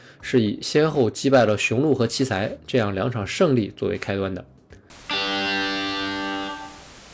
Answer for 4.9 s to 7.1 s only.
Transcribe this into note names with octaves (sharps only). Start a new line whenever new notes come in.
D4 G4